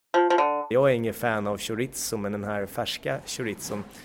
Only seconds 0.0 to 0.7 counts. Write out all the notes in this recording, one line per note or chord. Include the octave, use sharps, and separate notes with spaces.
F3
F3
D3